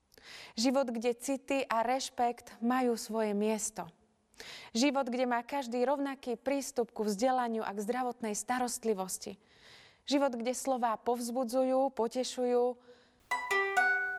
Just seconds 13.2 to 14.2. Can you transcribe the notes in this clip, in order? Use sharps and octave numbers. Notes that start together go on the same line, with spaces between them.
B5
G4
F#5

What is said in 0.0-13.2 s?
Život, kde city a rešpekt majú svoje miesto. Život, kde má každý rovnaký prístup ku vzdelaniu a k zdravotnej starostlivosti. Život, kde slová povzbudzujú, potešujú,